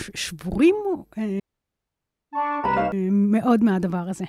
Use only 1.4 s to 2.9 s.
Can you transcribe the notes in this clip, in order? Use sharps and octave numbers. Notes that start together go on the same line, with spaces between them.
D4 A5 C#6
C2 G3 B4 A#5 B5 E7
D#4 C#5 F5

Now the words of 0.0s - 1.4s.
שבורים אה,